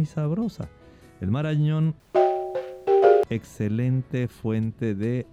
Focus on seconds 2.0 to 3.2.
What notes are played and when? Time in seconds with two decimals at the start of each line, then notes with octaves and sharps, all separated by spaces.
2.15 F#4 C#5 D#5 E5 G5
2.55 C5
2.87 G4 A#4 G5
3.02 F#4 G#4 A#4 C5 D5 F5